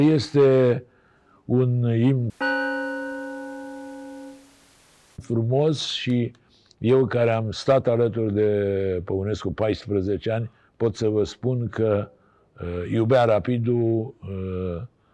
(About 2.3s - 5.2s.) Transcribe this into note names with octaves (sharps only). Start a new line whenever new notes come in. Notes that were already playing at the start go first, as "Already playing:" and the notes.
C#4 C5 A#5 F#6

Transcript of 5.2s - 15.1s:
frumos și eu care am stat alături de Păunescu 14 ani, pot să vă spun că uh, iubea Rapidul, uh,